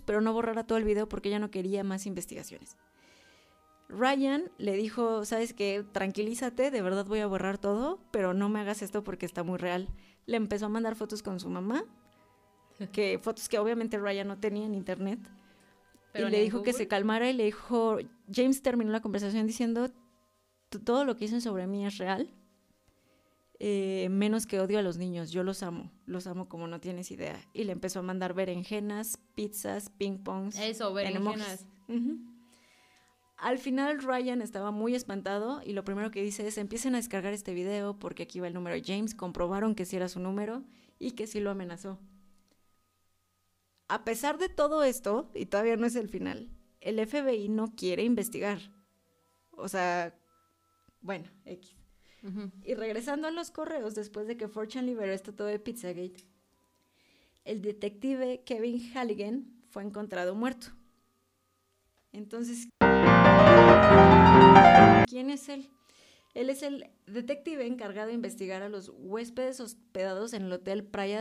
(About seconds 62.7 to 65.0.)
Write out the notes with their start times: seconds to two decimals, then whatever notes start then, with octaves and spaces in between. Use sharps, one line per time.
62.81 C2 A#4
63.03 A#2 F3
63.25 C2 D5
63.39 D#5
63.46 A#2 D5
63.50 F3
63.57 A#4
63.68 F1 D#5
63.83 D#5
63.89 F2 C3 G3
63.97 G5
64.11 F1 A5
64.26 A#5
64.34 F2 C3 G3
64.41 A#5
64.55 A#1 G5
64.64 F5
64.75 A2 G3 G5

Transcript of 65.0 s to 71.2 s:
¿quién es él? Él es el detective encargado de investigar a los huéspedes hospedados en el Hotel Praia